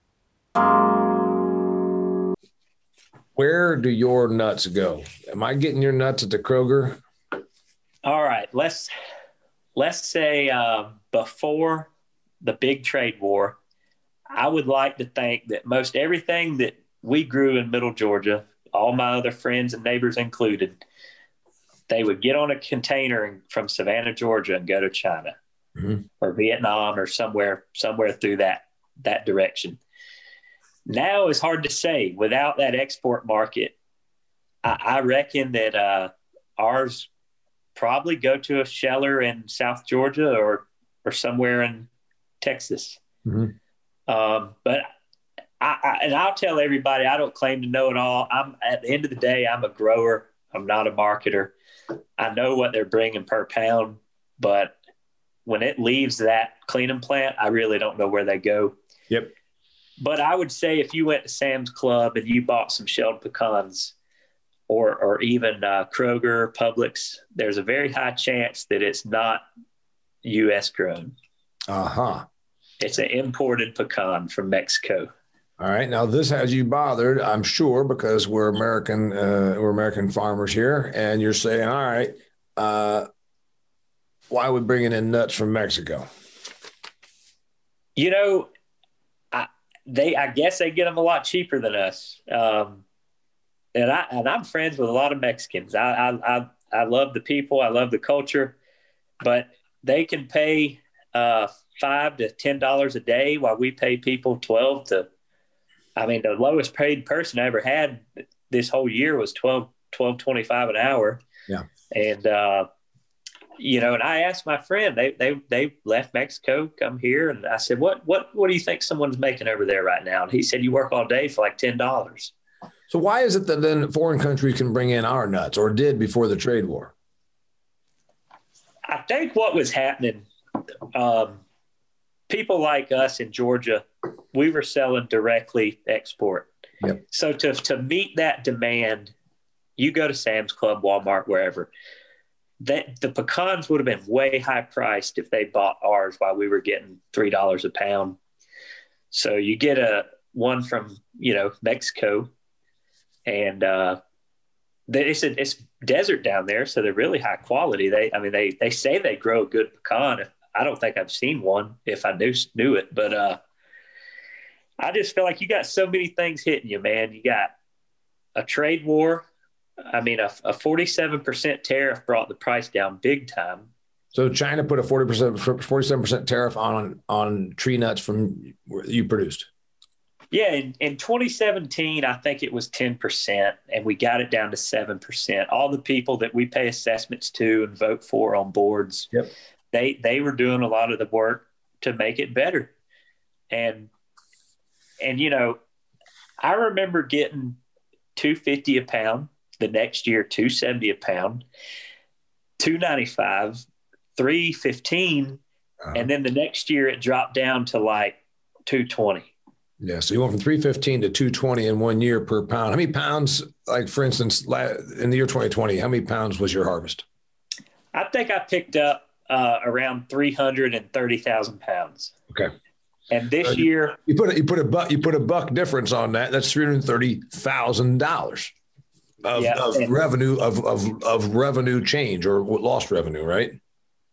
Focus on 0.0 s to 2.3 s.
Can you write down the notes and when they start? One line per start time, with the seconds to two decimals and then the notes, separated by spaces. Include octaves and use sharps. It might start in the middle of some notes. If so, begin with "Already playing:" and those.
0.55 F#2 G#3 A#3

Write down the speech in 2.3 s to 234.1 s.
Where do your nuts go? Am I getting your nuts at the Kroger? All right. Let's let's say uh, before the big trade war, I would like to think that most everything that we grew in Middle Georgia, all my other friends and neighbors included, they would get on a container from Savannah, Georgia, and go to China mm-hmm. or Vietnam or somewhere somewhere through that that direction. Now it's hard to say. Without that export market, I, I reckon that uh, ours probably go to a sheller in South Georgia or or somewhere in Texas. Mm-hmm. Um, but I, I, and I'll tell everybody I don't claim to know it all. I'm at the end of the day, I'm a grower. I'm not a marketer. I know what they're bringing per pound, but when it leaves that cleaning plant, I really don't know where they go. Yep. But I would say if you went to Sam's Club and you bought some shelled pecans, or or even uh, Kroger, Publix, there's a very high chance that it's not U.S. grown. Uh huh. It's an imported pecan from Mexico. All right. Now this has you bothered, I'm sure, because we're American, uh, we're American farmers here, and you're saying, all right, uh, why are we bringing in nuts from Mexico? You know, I, they, I guess they get them a lot cheaper than us. Um, and I and I'm friends with a lot of Mexicans. I I I, I love the people. I love the culture, but they can pay uh, five to ten dollars a day while we pay people twelve to. I mean, the lowest paid person I ever had this whole year was 12, 12 25 an hour. Yeah, and uh, you know, and I asked my friend, they they they left Mexico, come here, and I said, what what what do you think someone's making over there right now? And he said, you work all day for like ten dollars. So why is it that then foreign countries can bring in our nuts or did before the trade war? I think what was happening, um, people like us in Georgia, we were selling directly export. Yep. So to to meet that demand, you go to Sam's Club, Walmart, wherever. That the pecans would have been way high priced if they bought ours while we were getting three dollars a pound. So you get a one from you know Mexico and uh, they, it's a, it's desert down there, so they're really high quality. They, I mean, they they say they grow a good pecan. I don't think I've seen one if I knew knew it, but uh, I just feel like you got so many things hitting you, man. You got a trade war. I mean, a forty-seven percent tariff brought the price down big time. So China put a forty percent, forty-seven percent tariff on on tree nuts from you produced. Yeah, in, in 2017, I think it was 10%, and we got it down to 7%. All the people that we pay assessments to and vote for on boards, yep. they they were doing a lot of the work to make it better. And and you know, I remember getting 250 a pound, the next year 270 a pound, 295, 315, uh-huh. and then the next year it dropped down to like 220 yeah, so you went from 315 to 220 in one year per pound. How many pounds, like for instance, in the year 2020, how many pounds was your harvest? I think I picked up uh, around 330,000 pounds. Okay. And this uh, year, you put a, you put a buck you put a buck difference on that. That's three hundred thirty thousand dollars of, yeah, of revenue of, of of revenue change or lost revenue, right?